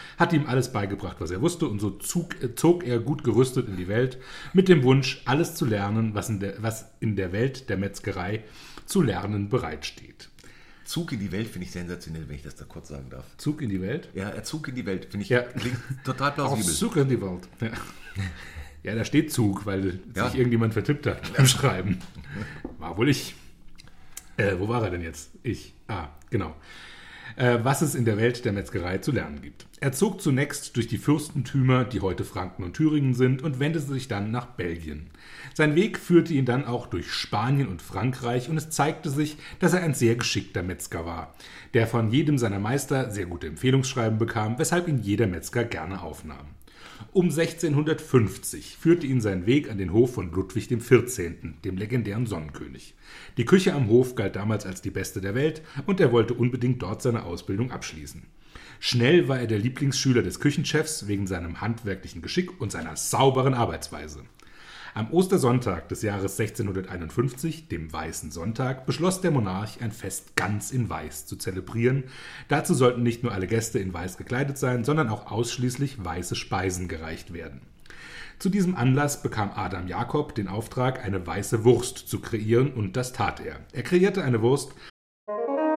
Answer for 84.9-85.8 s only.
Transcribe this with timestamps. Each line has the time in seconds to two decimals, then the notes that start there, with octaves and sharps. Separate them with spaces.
85.28 G#3
85.38 A#3
85.48 C#4
85.57 D#4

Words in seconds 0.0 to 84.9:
hat ihm alles beigebracht, was er wusste, und so zog, äh, zog er gut gerüstet in die Welt, mit dem Wunsch, alles zu lernen, was in der, was in der Welt der Metzgerei zu lernen bereitsteht. Zug in die Welt finde ich sensationell, wenn ich das da kurz sagen darf. Zug in die Welt? Ja, er Zug in die Welt, finde ich, Ja. klingt total plausibel. Zug in die Welt. Ja. ja, da steht Zug, weil Ja. sich irgendjemand vertippt hat beim Schreiben. War wohl ich. Äh, wo war er denn jetzt? Ich. Ah, genau. Äh, was es in der Welt der Metzgerei zu lernen gibt. Er zog zunächst durch die Fürstentümer, die heute Franken und Thüringen sind, und wendete sich dann nach Belgien. Sein Weg führte ihn dann auch durch Spanien und Frankreich, und es zeigte sich, dass er ein sehr geschickter Metzger war, der von jedem seiner Meister sehr gute Empfehlungsschreiben bekam, weshalb ihn jeder Metzger gerne aufnahm. Um 1650 führte ihn sein Weg an den Hof von Ludwig XIV., dem legendären Sonnenkönig. Die Küche am Hof galt damals als die beste der Welt und er wollte unbedingt dort seine Ausbildung abschließen. Schnell war er der Lieblingsschüler des Küchenchefs wegen seinem handwerklichen Geschick und seiner sauberen Arbeitsweise. Am Ostersonntag des Jahres 1651, dem Weißen Sonntag, beschloss der Monarch, ein Fest ganz in Weiß zu zelebrieren. Dazu sollten nicht nur alle Gäste in Weiß gekleidet sein, sondern auch ausschließlich weiße Speisen gereicht werden. Zu diesem Anlass bekam Adam Jakob den Auftrag, eine weiße Wurst zu kreieren, und das tat er. Er kreierte eine Wurst